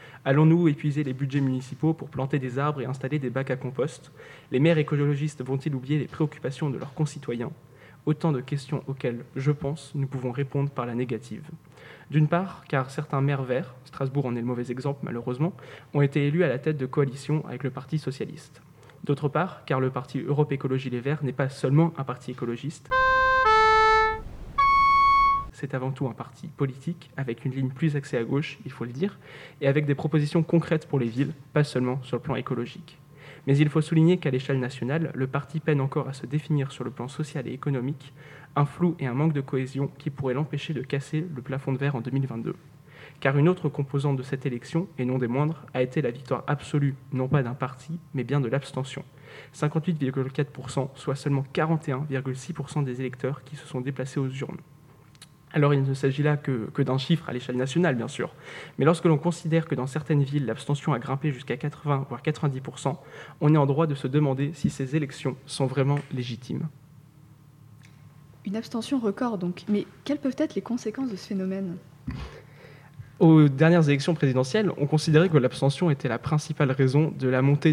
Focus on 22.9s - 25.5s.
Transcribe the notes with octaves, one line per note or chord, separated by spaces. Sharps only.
C5
A4
C#6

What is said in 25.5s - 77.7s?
c'est avant tout un parti politique, avec une ligne plus axée à gauche, il faut le dire, et avec des propositions concrètes pour les villes, pas seulement sur le plan écologique. Mais il faut souligner qu'à l'échelle nationale, le parti peine encore à se définir sur le plan social et économique, un flou et un manque de cohésion qui pourraient l'empêcher de casser le plafond de verre en 2022. Car une autre composante de cette élection, et non des moindres, a été la victoire absolue, non pas d'un parti, mais bien de l'abstention. 58,4%, soit seulement 41,6% des électeurs qui se sont déplacés aux urnes. Alors il ne s'agit là que, d'un chiffre à l'échelle nationale, bien sûr. Mais lorsque l'on considère que dans certaines villes, l'abstention a grimpé jusqu'à 80 voire 90%, on est en droit de se demander si ces élections sont vraiment légitimes. Une abstention record donc. Mais quelles peuvent être les conséquences de ce phénomène? Aux dernières élections présidentielles, on considérait que l'abstention était la principale raison de la montée